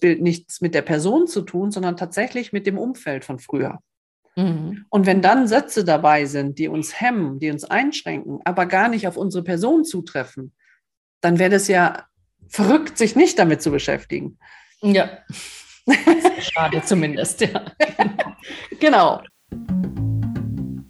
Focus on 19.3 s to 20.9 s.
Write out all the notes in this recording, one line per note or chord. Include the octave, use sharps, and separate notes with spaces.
A#3
F#3
C2
A1
A#3
D1
C2